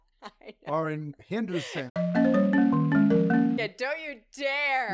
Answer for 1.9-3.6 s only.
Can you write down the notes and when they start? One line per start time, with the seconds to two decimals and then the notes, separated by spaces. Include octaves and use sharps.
1.96 F3 D#5
2.15 A#3 C#4 D#5
2.25 C5
2.34 G3 C#5
2.53 A#3 C#4
2.73 D#3
2.92 G#3 C#4
3.10 F3 A#4
3.30 A#3 C#4